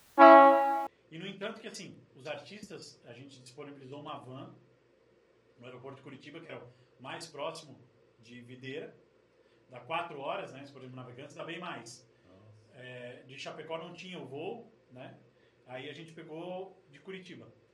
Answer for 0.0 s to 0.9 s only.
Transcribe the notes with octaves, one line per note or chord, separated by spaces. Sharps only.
C#4 E4